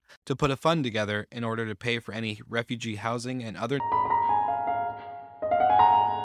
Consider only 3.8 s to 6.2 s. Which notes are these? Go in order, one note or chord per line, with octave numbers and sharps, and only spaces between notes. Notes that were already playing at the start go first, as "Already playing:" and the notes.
Already playing: A#5
B5
B5
A#5
G#5
F5
F5
D#5
F5
F#5
G#5
A#5